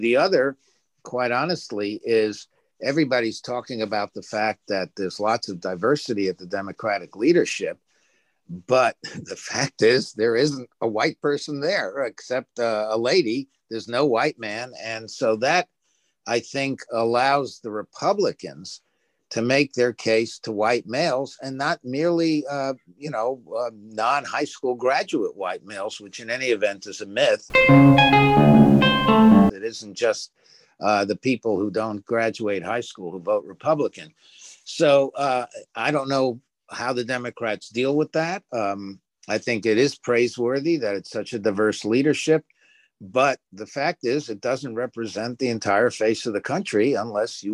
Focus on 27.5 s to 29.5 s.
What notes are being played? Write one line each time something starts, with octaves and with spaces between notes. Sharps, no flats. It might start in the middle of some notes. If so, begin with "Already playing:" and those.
C5
C#3
G#5
G#4
D2
C#2
C5
A3
G2